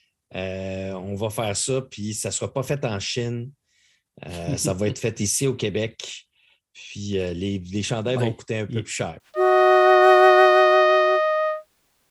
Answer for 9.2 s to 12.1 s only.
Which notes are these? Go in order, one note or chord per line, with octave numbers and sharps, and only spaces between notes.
F#4 D#5